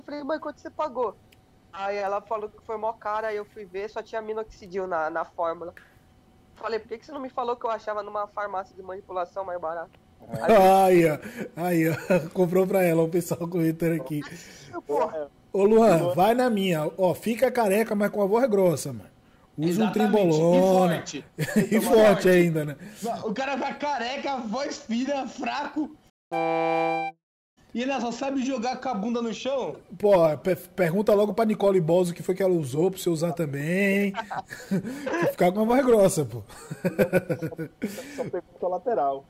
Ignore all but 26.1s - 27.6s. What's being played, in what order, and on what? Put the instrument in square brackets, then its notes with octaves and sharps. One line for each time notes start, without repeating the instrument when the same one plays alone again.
[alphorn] E3 [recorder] G5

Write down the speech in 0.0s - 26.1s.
Eu falei, mãe, quanto você pagou? Aí ela falou que foi mó cara, aí eu fui ver, só tinha minoxidil na, na fórmula. Falei, por que, que você não me falou que eu achava numa farmácia de manipulação mais barato? Aí, ó. Aí, ó. Comprou pra ela, o pessoal comentando aqui. Porra, Ô, Luan, vai na minha. Ó, fica careca, mas com a voz grossa, mano. Usa um trimbolona. e forte. E forte ainda, né? O cara vai careca, voz fina, fraco,